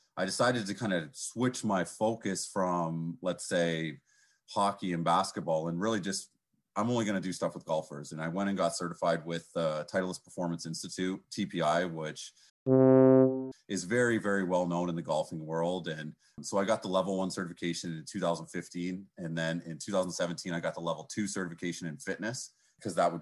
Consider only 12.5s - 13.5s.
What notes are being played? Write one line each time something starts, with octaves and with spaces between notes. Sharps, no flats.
C3